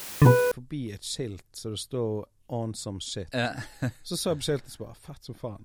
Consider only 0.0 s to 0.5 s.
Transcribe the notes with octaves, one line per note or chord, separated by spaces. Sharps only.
D3
B2 B4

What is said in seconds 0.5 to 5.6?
forbi et skilt så det står 'On some shit'. Så så jeg skiltet og bare Fett som faen.